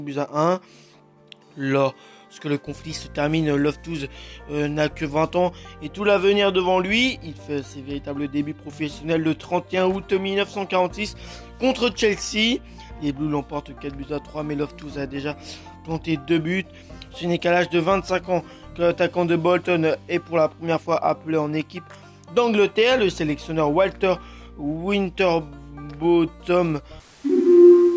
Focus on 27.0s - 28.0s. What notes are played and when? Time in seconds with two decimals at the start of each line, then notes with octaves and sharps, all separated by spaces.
27.24 C#4
27.30 F#4
27.36 C4
27.43 F4